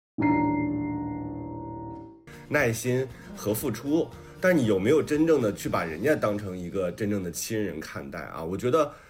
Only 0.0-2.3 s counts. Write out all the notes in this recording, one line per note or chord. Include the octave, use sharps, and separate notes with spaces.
D#1 A1 D4 A#5 C7